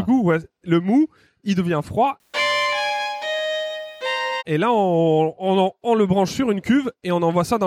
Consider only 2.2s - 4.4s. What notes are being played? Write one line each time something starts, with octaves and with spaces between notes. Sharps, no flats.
D5 C6
G#5
D#5
C5 A#5